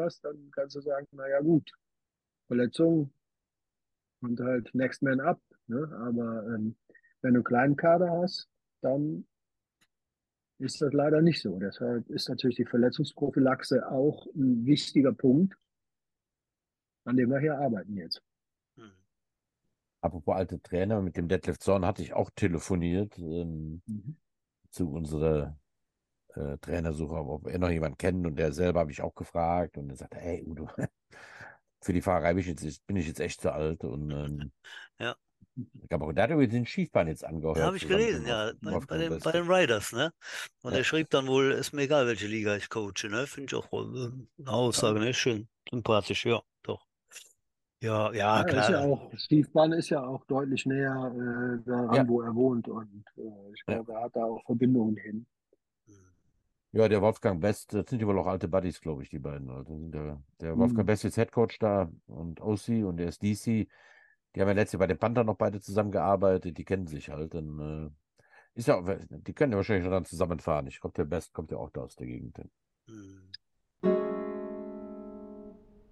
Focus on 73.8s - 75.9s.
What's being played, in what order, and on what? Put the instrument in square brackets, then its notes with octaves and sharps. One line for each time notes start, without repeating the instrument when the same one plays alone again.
[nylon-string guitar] G#3 A3 C#4 F#4 G#4